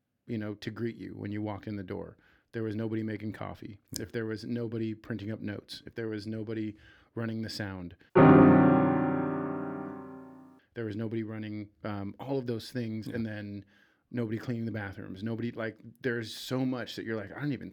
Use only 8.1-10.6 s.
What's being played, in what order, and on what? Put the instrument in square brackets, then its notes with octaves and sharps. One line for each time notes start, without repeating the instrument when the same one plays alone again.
[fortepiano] G2 C3 D#3 F3 F#3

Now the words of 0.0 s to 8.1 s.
you know, to greet you when you walk in the door, there was nobody making coffee, if there was nobody printing up notes, if there was nobody running the sound,